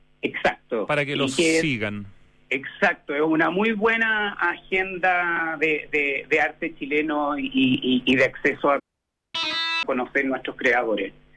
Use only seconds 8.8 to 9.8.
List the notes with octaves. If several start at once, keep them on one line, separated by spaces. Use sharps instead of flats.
E4
D#4
E4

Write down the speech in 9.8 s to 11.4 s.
conocer nuestros creadores.